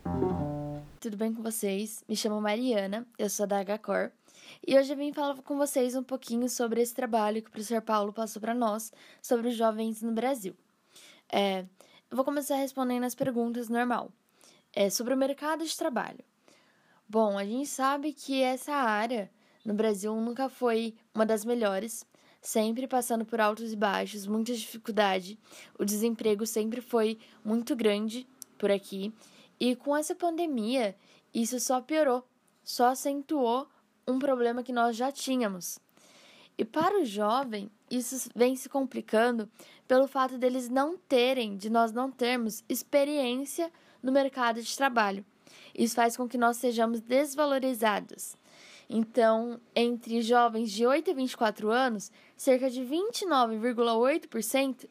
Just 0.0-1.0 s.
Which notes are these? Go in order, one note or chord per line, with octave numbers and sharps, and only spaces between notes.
F2
C3
F#3
F2
D3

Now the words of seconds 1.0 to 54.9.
tudo bem com vocês? Me chamo Mariana, eu sou da HCOR e hoje eu vim falar com vocês um pouquinho sobre esse trabalho que o professor Paulo passou para nós sobre os jovens no Brasil. É, eu vou começar respondendo as perguntas normal. É, sobre o mercado de trabalho. Bom, a gente sabe que essa área no Brasil nunca foi uma das melhores, sempre passando por altos e baixos, muita dificuldade. O desemprego sempre foi muito grande por aqui e com essa pandemia, isso só piorou, só acentuou um problema que nós já tínhamos. E para o jovem, isso vem se complicando pelo fato deles não terem, de nós não termos experiência no mercado de trabalho. Isso faz com que nós sejamos desvalorizados. Então, entre jovens de 8 a 24 anos, cerca de 29,8%